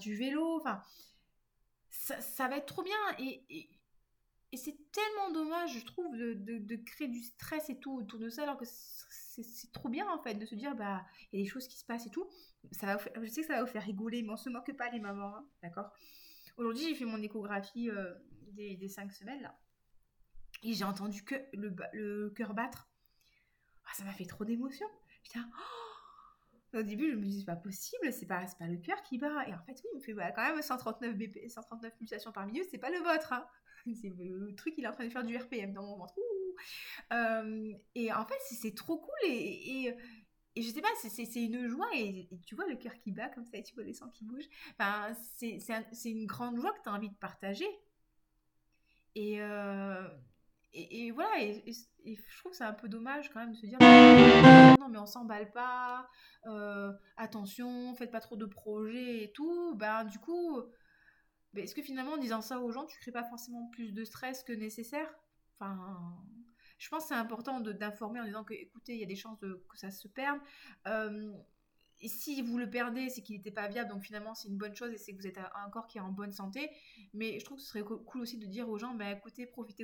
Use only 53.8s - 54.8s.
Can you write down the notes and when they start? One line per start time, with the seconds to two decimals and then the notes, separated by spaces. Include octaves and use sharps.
53.81 B3 D#4 F5
54.17 D#2 G4
54.43 D#3 E3 C4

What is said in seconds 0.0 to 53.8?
du vélo, enfin ça, va être trop bien et, c'est tellement dommage, je trouve, de, créer du stress et tout autour de ça, alors que c'est trop bien en fait de se dire bah il y a des choses qui se passent et tout. Ça va je sais que ça va vous faire rigoler, mais on se moque pas les mamans, hein, d'accord? Aujourd'hui j'ai fait mon échographie euh, des, des cinq semaines là et j'ai entendu que le, le cœur battre. Ah, ça m'a fait trop d'émotion. J'étais oh Au début, je me disais, c'est pas possible, c'est pas, pas le cœur qui bat. Et en fait, oui, il me fait quand même 139, BP, 139 pulsations par minute, c'est pas le vôtre. Hein. C'est le truc, il est en train de faire du RPM dans mon ventre. Euh, et en fait, c'est trop cool. Et, et, et je sais pas, c'est une joie. Et, tu vois le cœur qui bat comme ça, et tu vois les sangs qui bougent. Enfin, c'est une grande joie que tu as envie de partager. Et. Euh, et, voilà, et, je trouve que c'est un peu dommage quand même de se dire